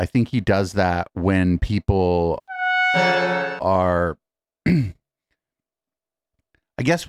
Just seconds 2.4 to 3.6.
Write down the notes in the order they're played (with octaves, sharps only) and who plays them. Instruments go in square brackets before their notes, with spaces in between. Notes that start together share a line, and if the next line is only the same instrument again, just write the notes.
[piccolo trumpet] F#5
[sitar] C#3 F3 A4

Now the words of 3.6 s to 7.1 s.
are. I guess